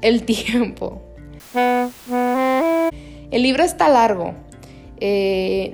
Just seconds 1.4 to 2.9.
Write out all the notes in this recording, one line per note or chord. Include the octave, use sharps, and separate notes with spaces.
B3
B3
C4
E4